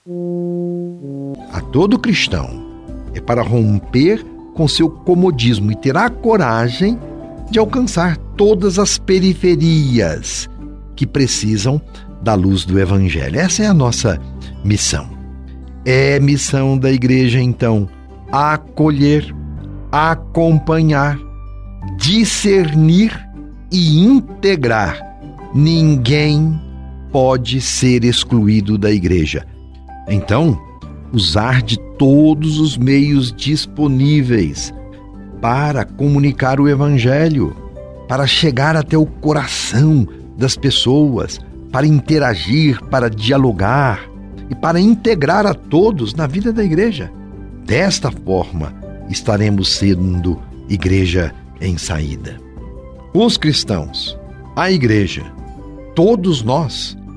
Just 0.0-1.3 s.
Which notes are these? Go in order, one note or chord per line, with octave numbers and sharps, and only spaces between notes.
F3
C#3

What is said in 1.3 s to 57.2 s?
A todo cristão é para romper com seu comodismo e ter a coragem de alcançar todas as periferias que precisam da luz do Evangelho. Essa é a nossa missão. É missão da igreja, então, acolher, acompanhar, discernir e integrar. Ninguém pode ser excluído da igreja. Então, usar de todos os meios disponíveis para comunicar o Evangelho, para chegar até o coração das pessoas, para interagir, para dialogar e para integrar a todos na vida da igreja. Desta forma, estaremos sendo igreja em saída. Os cristãos, a igreja, todos nós